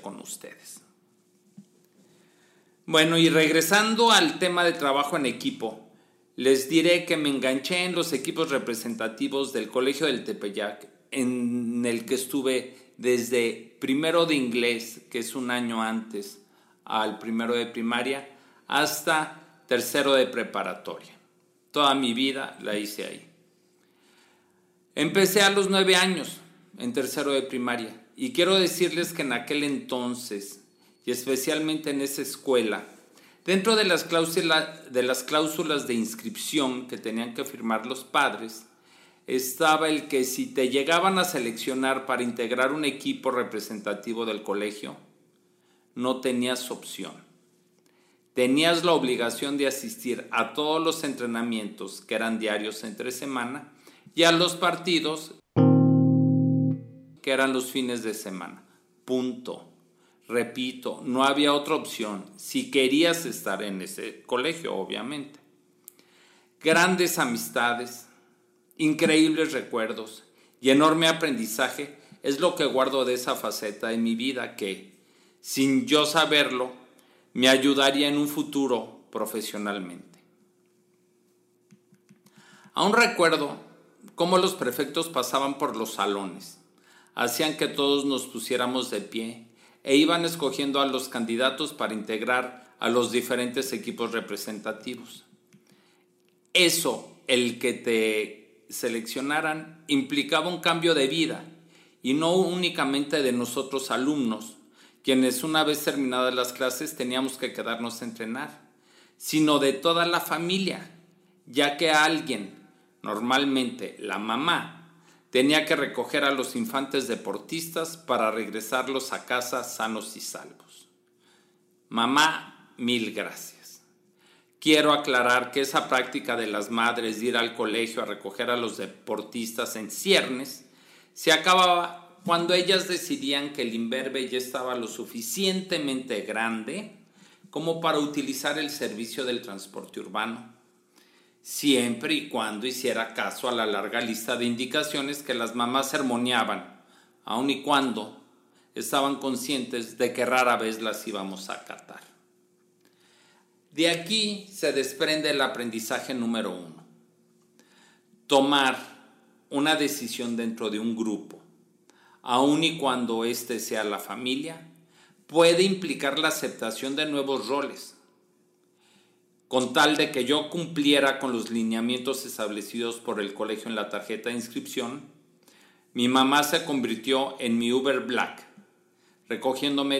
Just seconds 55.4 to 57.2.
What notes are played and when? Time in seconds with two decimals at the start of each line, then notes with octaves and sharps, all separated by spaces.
55.57 A#2 D#3 C4